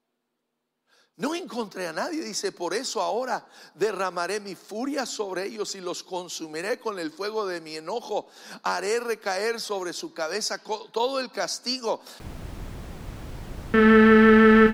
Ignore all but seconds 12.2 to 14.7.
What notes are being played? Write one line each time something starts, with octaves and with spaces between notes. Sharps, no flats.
A3